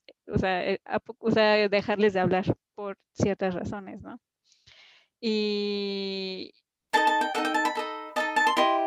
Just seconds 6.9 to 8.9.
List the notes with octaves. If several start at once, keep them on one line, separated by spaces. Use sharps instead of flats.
D#4 A4 D#5 A5
A5
G5
D#4 A4 D#5 F#5
G5
A5
B5
D#4 A4 D#5
D#4 A4 D#5 A5
A5
C6
E4 G4 D#5 C6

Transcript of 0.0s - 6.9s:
o sea, eh, a o sea, dejarles de hablar por ciertas razones, ¿no? Y